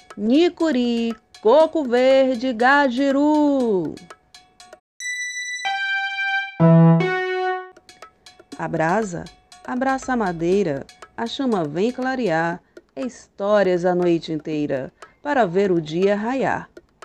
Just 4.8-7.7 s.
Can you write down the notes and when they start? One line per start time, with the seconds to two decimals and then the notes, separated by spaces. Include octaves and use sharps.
5.00 B6
5.65 G5
6.60 E3
7.00 F#4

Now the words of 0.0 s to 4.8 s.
nicuri, coco verde, gajiru.